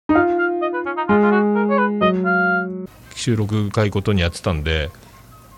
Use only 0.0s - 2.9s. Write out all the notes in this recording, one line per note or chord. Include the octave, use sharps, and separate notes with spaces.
D#4
F4 F5
F5
D#5
B4
C#4
D#4
G#3 F4
F4
F#4
A#4
C#5
B4
F#3 D#5
F5